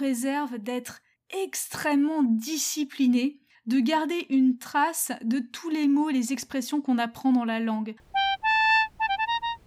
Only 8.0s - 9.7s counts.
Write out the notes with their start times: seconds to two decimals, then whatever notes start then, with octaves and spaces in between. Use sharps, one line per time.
8.14 G5
8.43 A5
9.00 A5
9.09 G5
9.18 A5
9.27 A#5
9.42 A#5